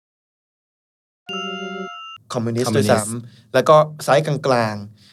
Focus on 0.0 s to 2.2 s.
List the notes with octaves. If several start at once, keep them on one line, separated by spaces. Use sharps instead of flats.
F#3 G3 F5 E6 F7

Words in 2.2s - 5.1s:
คอมมิวนิสต์คอมมิด้ววยนิสต์ซ้ำแล้วก็ซ้ายกลางๆ